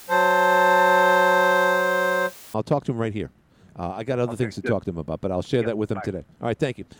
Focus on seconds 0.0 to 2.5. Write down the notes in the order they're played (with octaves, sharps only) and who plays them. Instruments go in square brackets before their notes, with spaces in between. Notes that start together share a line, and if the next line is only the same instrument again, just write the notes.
[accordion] F#3 C5 [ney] A5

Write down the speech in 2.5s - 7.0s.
I'll talk to him right here. Uh, I got other Okay, things to good. talk to him about, but I'll share Yep, that with him bye. today. All right. Thank you.